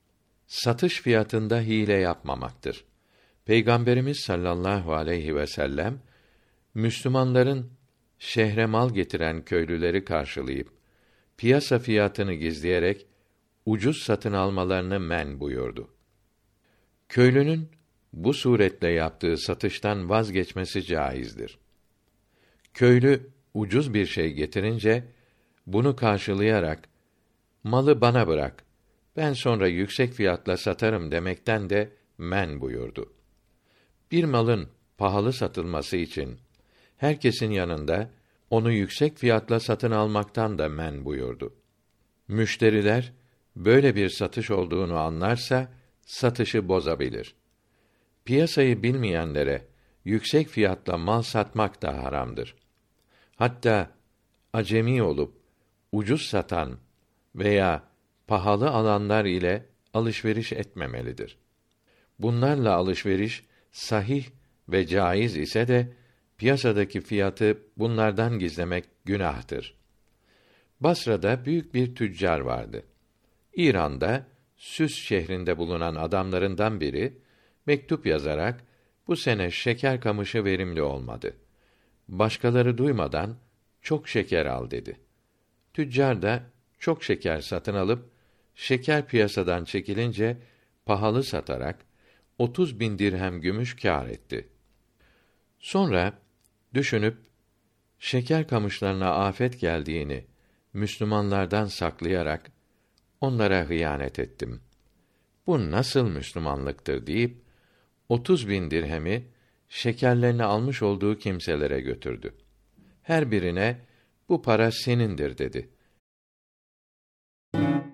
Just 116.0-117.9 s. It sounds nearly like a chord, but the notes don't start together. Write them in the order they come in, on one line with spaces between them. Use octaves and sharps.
E3 D4 C#3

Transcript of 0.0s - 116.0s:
Satış fiyatında hile yapmamaktır. Peygamberimiz sallallahu aleyhi ve sellem Müslümanların şehre mal getiren köylüleri karşılayıp piyasa fiyatını gizleyerek ucuz satın almalarını men buyurdu. Köylünün bu suretle yaptığı satıştan vazgeçmesi caizdir. Köylü ucuz bir şey getirince bunu karşılayarak malı bana bırak. Ben sonra yüksek fiyatla satarım demekten de men buyurdu. Bir malın pahalı satılması için herkesin yanında onu yüksek fiyatla satın almaktan da men buyurdu. Müşteriler böyle bir satış olduğunu anlarsa satışı bozabilir. Piyasayı bilmeyenlere yüksek fiyatla mal satmak da haramdır. Hatta acemi olup ucuz satan veya pahalı alanlar ile alışveriş etmemelidir. Bunlarla alışveriş sahih ve caiz ise de piyasadaki fiyatı bunlardan gizlemek günahtır. Basra'da büyük bir tüccar vardı. İran'da Süs şehrinde bulunan adamlarından biri mektup yazarak bu sene şeker kamışı verimli olmadı. Başkaları duymadan çok şeker al dedi. Tüccar da çok şeker satın alıp şeker piyasadan çekilince pahalı satarak 30 bin dirhem gümüş kâr etti. Sonra düşünüp şeker kamışlarına afet geldiğini Müslümanlardan saklayarak onlara hıyanet ettim. Bu nasıl Müslümanlıktır deyip 30 bin dirhemi şekerlerini almış olduğu kimselere götürdü. Her birine bu para senindir dedi.